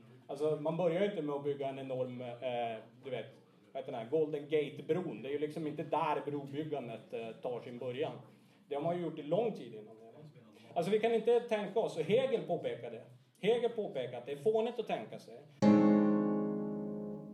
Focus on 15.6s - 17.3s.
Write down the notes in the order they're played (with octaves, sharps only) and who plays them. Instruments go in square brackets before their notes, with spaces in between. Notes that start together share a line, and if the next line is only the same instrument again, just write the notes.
[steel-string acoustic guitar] F2 D#3 G#3 C4 D4 C#5